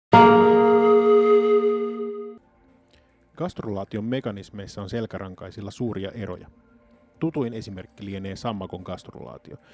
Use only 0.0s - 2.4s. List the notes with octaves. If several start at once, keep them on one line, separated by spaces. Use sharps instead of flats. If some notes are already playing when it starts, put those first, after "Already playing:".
A#3 G#4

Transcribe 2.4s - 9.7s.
Gastrulaation mekanismeissa on selkärankaisilla suuria eroja– Tutuin esimerkki lienee sammakon gastrulaatio,